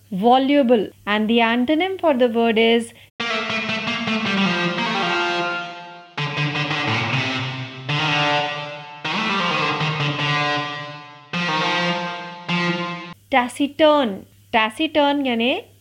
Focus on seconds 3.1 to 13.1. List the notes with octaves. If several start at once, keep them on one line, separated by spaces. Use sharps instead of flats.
A#3
A3
A3
A3
A#3
A3
G3
G3
F3
A#3
A3
G3
F3
D3
D3
D3
D#3
D3
A2
A#2
C3
D3
D#3
D3
D#3
A3
G3
F3
D#3
D3
D#3
D3
D3
F3
D#3
F3
F3